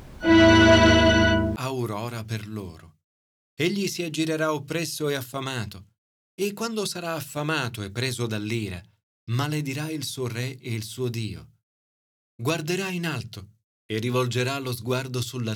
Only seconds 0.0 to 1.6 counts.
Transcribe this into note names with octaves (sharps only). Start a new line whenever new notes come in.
D#2 G#2 E4 F#6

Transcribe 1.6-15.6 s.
aurora per loro. Egli si aggirerà oppresso e affamato, e quando sarà affamato e preso dall'ira, maledirà il suo re e il suo Dio guarderà in alto e rivolgerà lo sguardo sulla